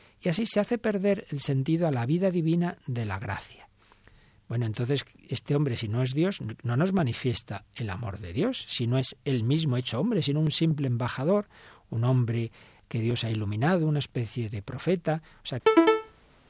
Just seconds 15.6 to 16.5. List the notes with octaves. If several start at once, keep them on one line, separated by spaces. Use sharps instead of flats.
A4
E4
A4